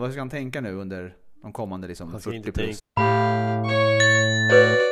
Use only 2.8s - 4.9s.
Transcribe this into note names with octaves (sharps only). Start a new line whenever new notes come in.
A2 G4 F5 B5
C#5 C#6
A6
F#4 B4 C#5 D5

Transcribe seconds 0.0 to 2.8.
Vad ska han tänka nu under de kommande liksom, Man ska 40 inte plus?